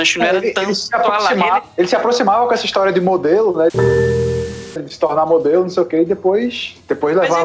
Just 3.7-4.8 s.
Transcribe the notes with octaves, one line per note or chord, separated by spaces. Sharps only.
E1 G3 A#4 A6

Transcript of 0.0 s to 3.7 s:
Acho que não era ele, tanto ele se, aproximava, ele... ele se aproximava com essa história de modelo, né?